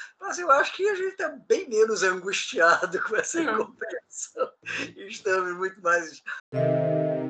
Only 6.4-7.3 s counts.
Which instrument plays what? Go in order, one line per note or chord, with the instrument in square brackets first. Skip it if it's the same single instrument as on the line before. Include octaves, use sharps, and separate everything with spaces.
[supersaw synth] C3 D#3 [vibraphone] A4 D#5 E5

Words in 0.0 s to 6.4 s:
mas eu acho que a gente está bem menos angustiado com essa compreensão. Estamos muito mais